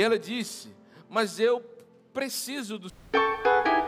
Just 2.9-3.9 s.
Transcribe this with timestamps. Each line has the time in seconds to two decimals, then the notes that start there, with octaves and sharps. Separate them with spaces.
3.14 A4 G5 A5 C#6
3.45 G#4 A4 B4 F#5
3.65 D#4 E4 G4 G#5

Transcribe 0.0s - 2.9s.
ela disse: Mas eu preciso do